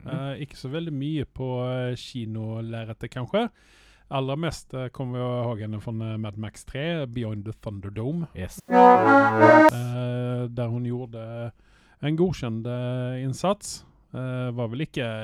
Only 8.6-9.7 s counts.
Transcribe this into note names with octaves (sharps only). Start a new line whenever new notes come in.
F#3 B3
A2
C#4
A2
A#2 D#4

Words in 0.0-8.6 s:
Eh, ikke så veldig mye på kinolerretet, kanskje. Aller mest kommer vi ihåg henne fra eh, Mad Max 3, 'Beyond the Thunderdome', yes.